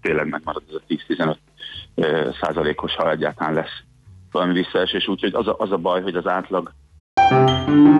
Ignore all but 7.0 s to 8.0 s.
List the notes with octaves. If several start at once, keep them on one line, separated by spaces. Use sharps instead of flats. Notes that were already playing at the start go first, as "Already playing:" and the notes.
G5
C3
G7
D3
D#3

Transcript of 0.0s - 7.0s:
tényleg megmarad ez a 10-15 százalékos, ha egyáltalán lesz valami visszaesés, úgyhogy az a, az a baj, hogy az átlag